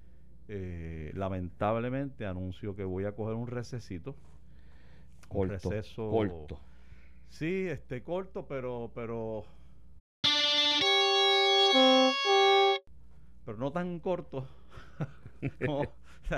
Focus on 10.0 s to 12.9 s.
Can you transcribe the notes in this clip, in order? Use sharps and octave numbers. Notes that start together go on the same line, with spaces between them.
D4 D5
G4 C#5
C4
G4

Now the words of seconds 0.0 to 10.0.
eh, lamentablemente, anuncio que voy a coger un recesito. Un receso. Corto. Sí, este corto, pero, pero,